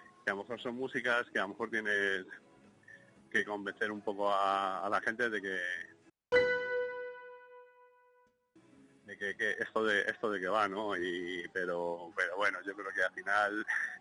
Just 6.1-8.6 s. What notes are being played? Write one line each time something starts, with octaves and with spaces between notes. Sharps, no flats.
B4 F#6 B6